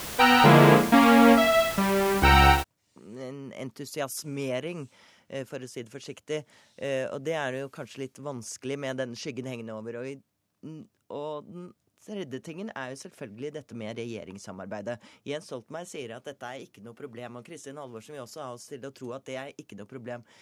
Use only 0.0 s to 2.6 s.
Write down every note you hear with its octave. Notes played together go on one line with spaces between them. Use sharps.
B3 G5 A#5 E6 F#6
D3 F3 G#3 A#3 E4
A#3 C#4
E5
G3
C#2 F#5 G5 A#5 E6